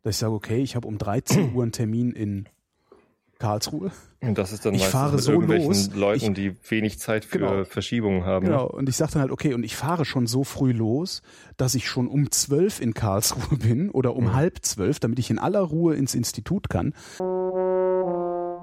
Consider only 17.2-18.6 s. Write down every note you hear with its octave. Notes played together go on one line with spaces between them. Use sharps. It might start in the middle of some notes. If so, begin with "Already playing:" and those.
Already playing: F#3
F#3
F3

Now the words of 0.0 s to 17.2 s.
dass ich sage, okay, ich habe um 13 Uhr einen Termin in Karlsruhe. Und das ist dann Ich fahre mit so irgendwelchen los, Leuten, die wenig Zeit für Genau. Verschiebungen haben. Genau. Und ich sage dann halt, okay, und ich fahre schon so früh los, dass ich schon um zwölf in Karlsruhe bin oder um Mhm. halb zwölf, damit ich in aller Ruhe ins Institut kann.